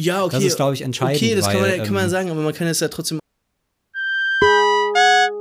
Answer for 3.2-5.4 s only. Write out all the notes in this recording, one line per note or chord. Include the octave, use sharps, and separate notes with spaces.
G6
G#4 B5
F#5 G#6